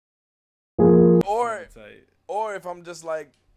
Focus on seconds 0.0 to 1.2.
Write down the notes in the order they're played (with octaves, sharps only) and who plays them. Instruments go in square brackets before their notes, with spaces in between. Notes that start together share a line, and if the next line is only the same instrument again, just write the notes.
[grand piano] F3 A#3 G#4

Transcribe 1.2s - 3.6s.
or-. Or if I'm just like,